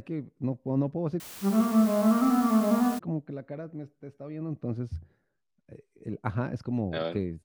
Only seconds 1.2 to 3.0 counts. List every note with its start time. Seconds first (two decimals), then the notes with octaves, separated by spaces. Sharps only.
1.42 G3
1.51 A3
1.60 A#3
1.71 A3
1.86 G#3
2.01 A3
2.11 A#3
2.21 C4
2.30 B3
2.41 A#3
2.50 A3
2.61 G#3
2.71 A#3
2.80 B3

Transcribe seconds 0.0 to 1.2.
que, no, no puedo decir